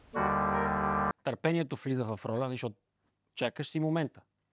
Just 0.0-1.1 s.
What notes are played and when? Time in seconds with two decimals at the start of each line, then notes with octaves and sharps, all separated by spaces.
0.15 D#2 D3 G3 F#4
0.53 A#4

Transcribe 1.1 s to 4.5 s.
Търпението влиза в роля, защото чакаш си момента.